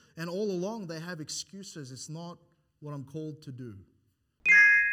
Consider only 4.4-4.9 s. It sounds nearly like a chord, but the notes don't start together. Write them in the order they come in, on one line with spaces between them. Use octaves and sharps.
D#7 C7 G#6 A#6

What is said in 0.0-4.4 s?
And all along they have excuses. It's not what I'm called to do.